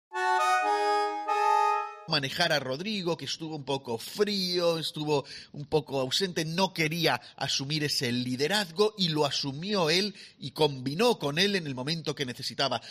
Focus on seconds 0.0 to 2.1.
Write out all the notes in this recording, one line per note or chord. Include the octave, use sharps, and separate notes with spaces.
F#4 A5
D#5 F#5
D#4 G#4
G#4 A4 D#5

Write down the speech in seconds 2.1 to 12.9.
manejar a Rodrigo, que estuvo un poco frío, estuvo un poco ausente, no quería asumir ese liderazgo y lo asumió él y combinó con él en el momento que necesitaba.